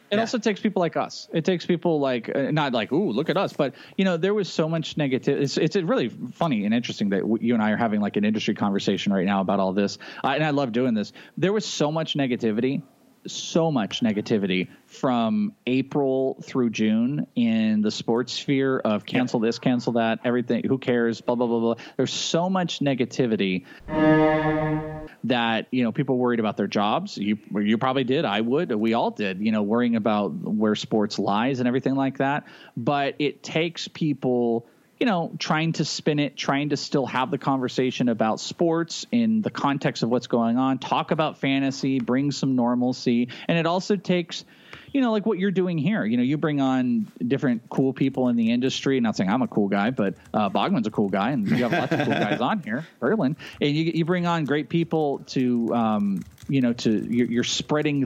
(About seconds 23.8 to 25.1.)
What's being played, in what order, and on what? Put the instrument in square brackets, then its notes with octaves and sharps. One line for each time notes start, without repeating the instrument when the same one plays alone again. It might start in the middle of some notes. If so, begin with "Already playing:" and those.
[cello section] D#3